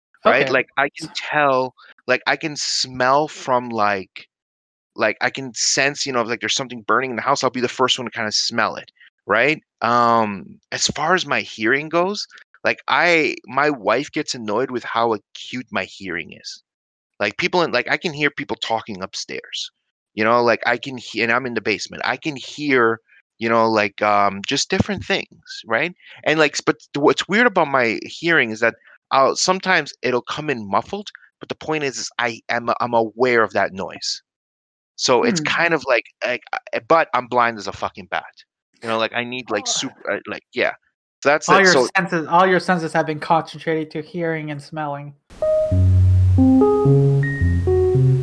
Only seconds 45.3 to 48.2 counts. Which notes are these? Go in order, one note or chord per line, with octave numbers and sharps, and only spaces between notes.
D#5
F#2
C4
G#4
C#3
A#6
F2
F#4
C3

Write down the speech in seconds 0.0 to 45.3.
right? okay. Like I can tell, like I can smell from like, like I can sense, you know, like there's something burning in the house. I'll be the first one to kind of smell it, right? Um, as far as my hearing goes, like I, my wife gets annoyed with how acute my hearing is. Like people, in, like I can hear people talking upstairs. You know, like I can hear, and I'm in the basement. I can hear you know, like um, just different things, right? And like, but what's weird about my hearing is that I'll sometimes it'll come in muffled, but the point is, is I am I'm aware of that noise, so it's Hmm. kind of like, like, uh, but I'm blind as a fucking bat. You know, like I need like Oh. super, uh, like yeah. So that's all it. your So senses, all your senses have been concentrated to hearing and smelling.